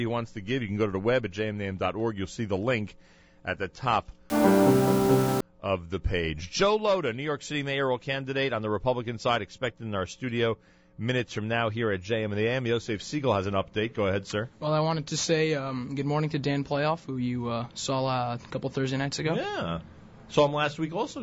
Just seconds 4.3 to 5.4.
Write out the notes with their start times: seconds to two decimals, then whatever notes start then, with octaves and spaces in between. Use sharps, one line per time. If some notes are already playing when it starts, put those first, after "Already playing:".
Already playing: A2 A#3 D4
4.44 G3
4.66 C3
4.87 G3
5.09 C3